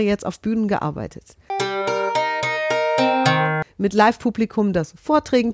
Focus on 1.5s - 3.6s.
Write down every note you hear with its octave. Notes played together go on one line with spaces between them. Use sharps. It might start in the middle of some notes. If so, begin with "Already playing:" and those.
Already playing: G4
G3
A#4
D#4
D#4
A#4
C4
D#3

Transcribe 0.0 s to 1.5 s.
jetzt auf Bühnen gearbeitet.